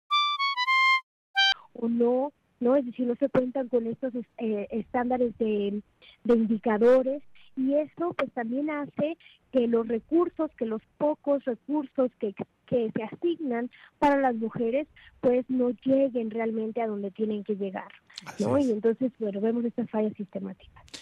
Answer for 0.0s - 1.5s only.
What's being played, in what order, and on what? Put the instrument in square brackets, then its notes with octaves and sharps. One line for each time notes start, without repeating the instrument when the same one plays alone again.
[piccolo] D6
C#6
B5
C6
G5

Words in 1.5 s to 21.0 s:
o no ¿no? Es decir, no se cuentan con estos eh, estándares de, de indicadores y eso pues también hace que los recursos, que los pocos recursos que, que se asignan para las mujeres pues no lleguen realmente a donde tienen que llegar, ¿no? Y entonces, bueno, vemos estas fallas sistemáticas.